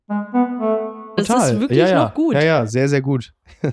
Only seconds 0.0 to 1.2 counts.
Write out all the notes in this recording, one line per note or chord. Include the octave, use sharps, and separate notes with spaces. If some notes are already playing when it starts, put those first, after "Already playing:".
G#3
B3
A3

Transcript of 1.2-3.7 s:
Also es ist wirklich ja, noch gut. Ja, ja, sehr, sehr gut.